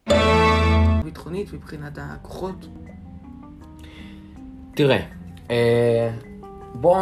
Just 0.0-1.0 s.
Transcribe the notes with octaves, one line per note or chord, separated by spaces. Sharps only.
E2 A3 D5 E5 D6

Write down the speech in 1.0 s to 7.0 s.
ביטחונית, מבחינת הכוחות? תראה, אה, בוא